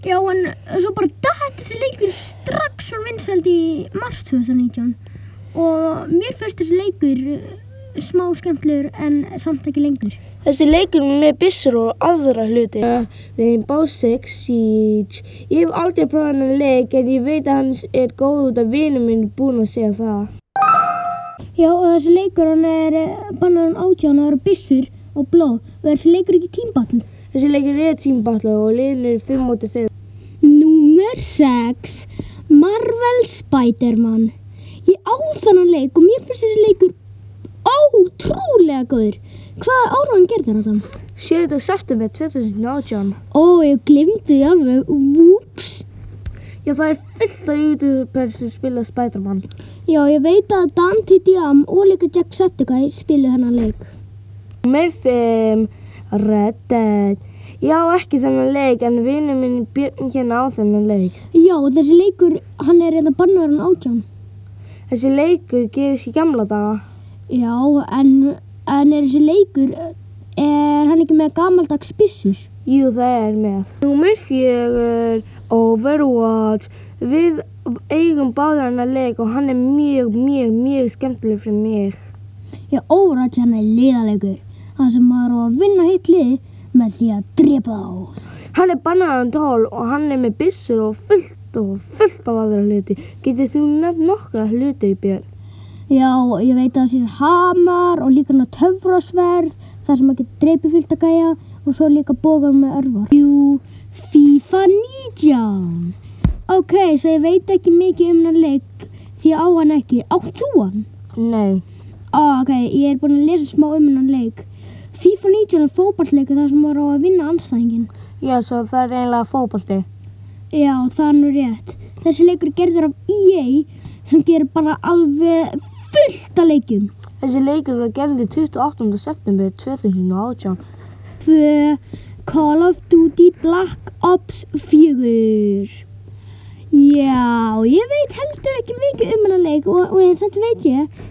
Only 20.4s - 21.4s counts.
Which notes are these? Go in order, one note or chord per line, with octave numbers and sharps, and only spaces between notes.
G5
D#6
E6
F5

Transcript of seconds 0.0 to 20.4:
Já, en svo bara datt þessi leikur strax svo vinsæld í mars 2019 og mér finnst þessi leikur smá skemmtlur en samt ekki lengur. Þessi leikur er með byssur og aðra hluti. Uh, Rainbow Six Siege. Ég hef aldrei prófað hann leik en ég veit að hann er góð út af vinum minn búinn að segja það.